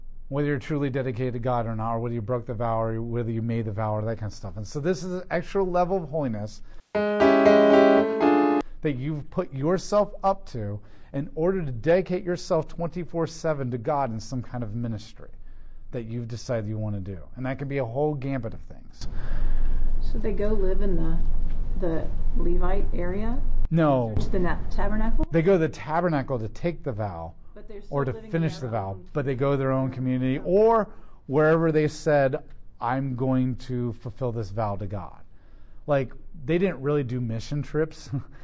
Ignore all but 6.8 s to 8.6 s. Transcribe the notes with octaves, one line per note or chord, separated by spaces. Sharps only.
G#3
C#4 E4 G4
G#3
C#4 E4 G4
A3
D4 F4 G#4